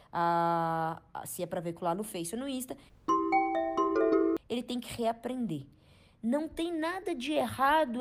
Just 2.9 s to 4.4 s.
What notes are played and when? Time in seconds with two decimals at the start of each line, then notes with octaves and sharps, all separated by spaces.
3.08 E4 G4 C6
3.32 G5
3.55 E5
3.77 E4 G4 C6
3.95 F#4 A4
4.01 E5
4.12 E4 G4